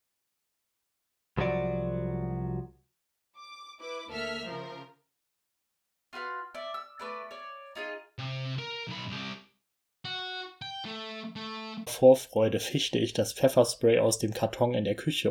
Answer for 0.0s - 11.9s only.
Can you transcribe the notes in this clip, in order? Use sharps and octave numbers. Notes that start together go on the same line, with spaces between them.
C2 F3 F#3 F#4 D5
D6
E4 B4 D6
D2 A#3 A4 E5 F6 B6
C#3 F3 A#4
F4 F#4 B4 F5
D5 E5
E6
A3 B4 D5
C#5 D5
D#4 F4 G#4 D#5
C3
A#4
B1 B5
C2 G4
F#4
G5
A3
A3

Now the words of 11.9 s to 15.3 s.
Vorfreude fischte ich das Pfefferspray aus dem Karton in der Küche